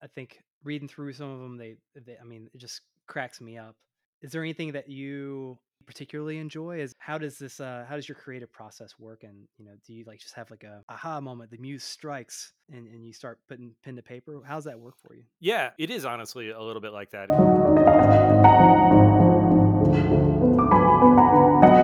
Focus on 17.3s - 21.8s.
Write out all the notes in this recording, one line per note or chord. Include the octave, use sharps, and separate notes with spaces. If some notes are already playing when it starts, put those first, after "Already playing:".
Already playing: D#2 D3 D#5 F#5
F#3
D#2 D5
D#5
F5
G#1 D#5 F#5
G#1
F#5 A#5
F3
G#1
F3
G#1
D2
D2
B3
D6
F#3 G#5 B5
B3
F#5 A#5
D3
F#3 D#5 F#5